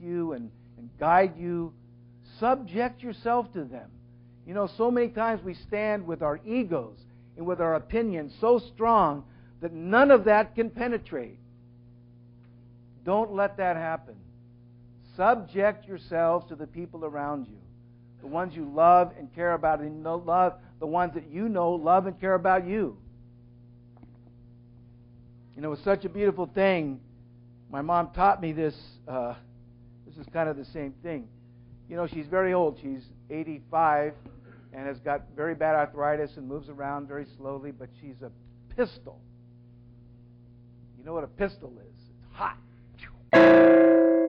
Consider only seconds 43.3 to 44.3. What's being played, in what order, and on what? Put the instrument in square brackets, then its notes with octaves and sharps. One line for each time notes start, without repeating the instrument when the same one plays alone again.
[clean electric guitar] E4 C5 C#5 E5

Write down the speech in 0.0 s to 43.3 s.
you and, and guide you. Subject yourself to them. You know, so many times we stand with our egos and with our opinions so strong that none of that can penetrate. Don't let that happen. Subject yourselves to the people around you the ones you love and care about, and love the ones that you know love and care about you. You know, it's such a beautiful thing. My mom taught me this. Uh, this is kind of the same thing. You know, she's very old. She's 85 and has got very bad arthritis and moves around very slowly, but she's a pistol. You know what a pistol is? It's hot.